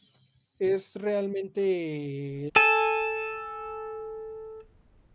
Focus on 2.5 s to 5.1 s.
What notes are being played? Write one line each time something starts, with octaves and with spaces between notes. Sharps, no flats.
A4 G#5 A5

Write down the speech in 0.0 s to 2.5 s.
es realmente